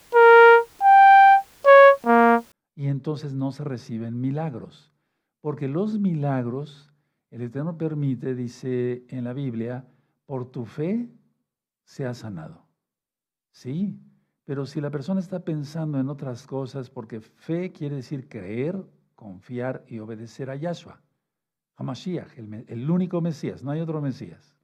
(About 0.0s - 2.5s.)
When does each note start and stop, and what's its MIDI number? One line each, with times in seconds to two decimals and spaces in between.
0.15 0.59 70
0.83 1.37 79
1.66 1.90 73
2.06 2.35 58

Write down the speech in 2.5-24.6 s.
y entonces no se reciben milagros. Porque los milagros, el Eterno permite, dice en la Biblia, por tu fe se ha sanado. Sí, pero si la persona está pensando en otras cosas, porque fe quiere decir creer, confiar y obedecer a Yahshua, a Mashiach, el, único Mesías, no hay otro Mesías.